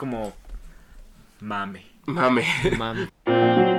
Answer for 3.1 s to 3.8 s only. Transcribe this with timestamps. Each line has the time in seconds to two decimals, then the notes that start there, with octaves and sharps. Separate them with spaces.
3.27 A#2 C4
3.42 A#1
3.57 F#3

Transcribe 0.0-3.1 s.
como mame. Mame. Mame.